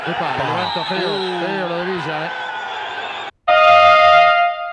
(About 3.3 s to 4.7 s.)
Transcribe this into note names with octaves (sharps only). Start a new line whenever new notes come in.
D#5 F5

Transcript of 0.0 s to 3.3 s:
Epa, levanta feo. Feo lo de Villa, eh.